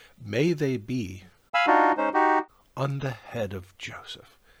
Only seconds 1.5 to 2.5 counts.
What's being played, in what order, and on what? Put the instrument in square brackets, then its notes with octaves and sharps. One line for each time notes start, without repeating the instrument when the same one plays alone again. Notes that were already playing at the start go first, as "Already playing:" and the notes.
[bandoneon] F5 G#5 B5 E6
D4 D#4 F4 F#4
G#3 C#4 D#4 C5
D#4 F#4 G4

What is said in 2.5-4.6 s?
on the head of Joseph.